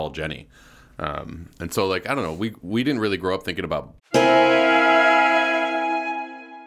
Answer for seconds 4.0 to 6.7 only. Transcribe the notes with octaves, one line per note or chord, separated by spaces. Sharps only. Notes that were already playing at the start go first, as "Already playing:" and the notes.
C4 E4 A#4 E5 F5 G#5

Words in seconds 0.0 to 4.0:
all Genny. Um, and so, like, I don't know, we we didn't really grow up thinking about